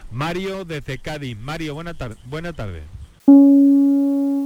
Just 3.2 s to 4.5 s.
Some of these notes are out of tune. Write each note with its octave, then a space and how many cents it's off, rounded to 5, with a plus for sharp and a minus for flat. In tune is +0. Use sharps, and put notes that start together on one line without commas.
C#4 +10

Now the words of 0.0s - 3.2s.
Mario desde Cádiz. Mario, buena tarde. Buena tarde.